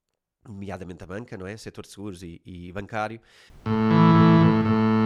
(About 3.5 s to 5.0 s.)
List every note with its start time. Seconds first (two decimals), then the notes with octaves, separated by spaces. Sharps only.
3.66 A2
3.91 E3
4.15 A2
4.41 A2
4.65 A2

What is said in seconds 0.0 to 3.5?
nomeadamente a banca, não é? Setor de seguros e, e bancário,